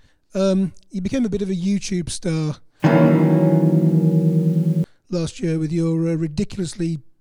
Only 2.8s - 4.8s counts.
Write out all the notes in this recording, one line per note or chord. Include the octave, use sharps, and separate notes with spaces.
D#3 E3 F#3 A#3 C#4